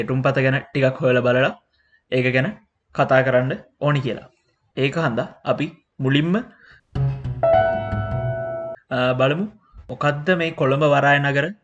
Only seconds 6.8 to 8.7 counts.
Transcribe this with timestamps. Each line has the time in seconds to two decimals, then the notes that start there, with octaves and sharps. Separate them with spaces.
6.95 C#3
7.24 B2
7.43 E5
7.53 A2 F#5
7.73 G#2
7.92 G#2
8.11 B2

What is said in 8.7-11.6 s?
බලමු. මොකක්ද මේ කොළඹ වරාය නගර